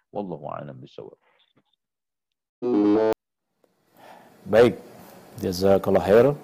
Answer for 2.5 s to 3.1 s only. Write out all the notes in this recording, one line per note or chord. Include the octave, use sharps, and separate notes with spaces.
B2
G#2
G#2
A2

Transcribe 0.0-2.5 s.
Wallahu a'lam bishawab.